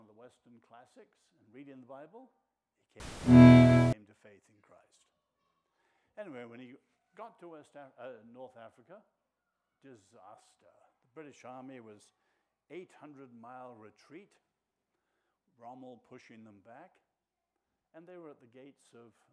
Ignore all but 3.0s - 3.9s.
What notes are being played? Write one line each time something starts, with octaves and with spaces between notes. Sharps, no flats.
E2 B2 E4